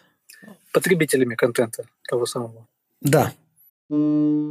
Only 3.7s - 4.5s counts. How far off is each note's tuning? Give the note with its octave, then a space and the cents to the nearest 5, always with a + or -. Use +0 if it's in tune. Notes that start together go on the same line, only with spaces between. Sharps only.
D3 +35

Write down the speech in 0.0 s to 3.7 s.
Потребителями контента того самого. Да.